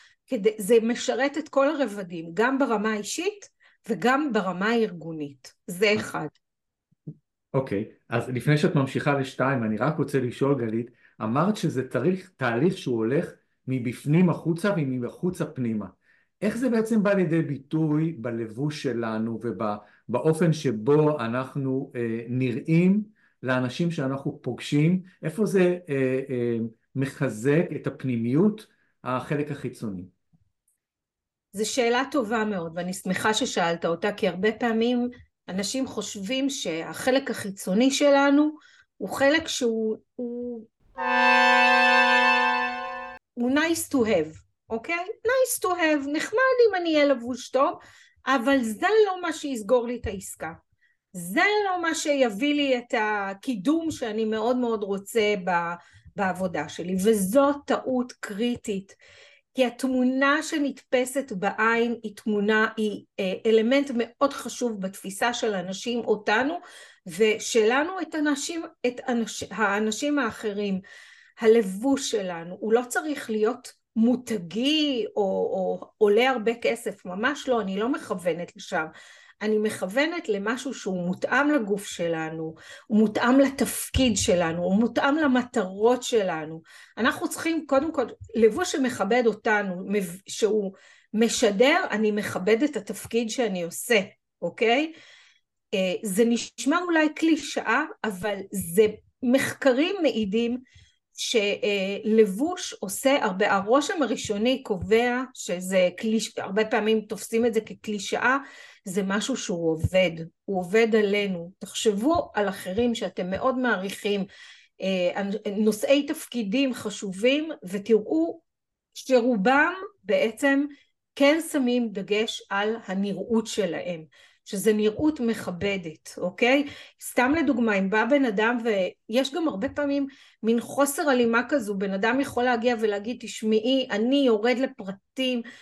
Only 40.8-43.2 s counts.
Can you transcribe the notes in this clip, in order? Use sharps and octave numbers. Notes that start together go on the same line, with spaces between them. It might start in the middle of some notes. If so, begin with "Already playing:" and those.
B3 C5 A5